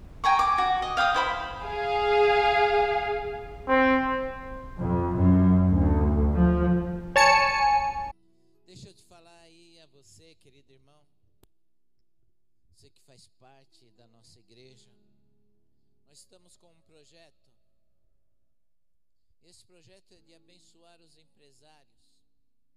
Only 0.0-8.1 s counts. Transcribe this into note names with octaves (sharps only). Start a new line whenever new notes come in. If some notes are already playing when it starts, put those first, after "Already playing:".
G5 G#5 A#5 C#6
D6
F#4
D#5
F5 G5 B5 D#6
E4 C5 B5
G#4 F5
C4
F2
F#2
D2
F3
C#5 G#5 A5 C#7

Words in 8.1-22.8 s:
Deixa eu te falar aí a você, querido irmão, você que faz parte da nossa igreja. Nós estamos com um projeto. Esse projeto é de abençoar os empresários